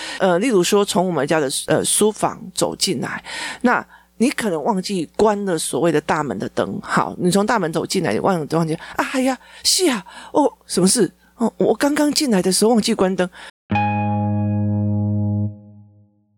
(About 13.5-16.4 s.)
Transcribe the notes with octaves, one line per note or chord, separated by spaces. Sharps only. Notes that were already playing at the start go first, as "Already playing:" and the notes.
G#2 G#5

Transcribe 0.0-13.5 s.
呃，例如说从我们家的呃书房走进来，那你可能忘记关了所谓的大门的灯。好，你从大门走进来，你忘了忘记啊？哎呀，是啊，哦，什么事？哦，我刚刚进来的时候忘记关灯，